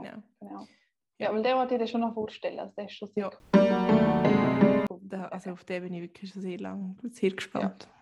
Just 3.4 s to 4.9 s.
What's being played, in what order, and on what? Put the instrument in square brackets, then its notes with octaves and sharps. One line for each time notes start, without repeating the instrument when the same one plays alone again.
[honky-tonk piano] G3 [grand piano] A#3
[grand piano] F#3
[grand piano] D#2 [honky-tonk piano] A3
[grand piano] F#3
[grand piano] C3 [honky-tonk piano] G#3
[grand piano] C3
[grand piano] C3 [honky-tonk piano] G3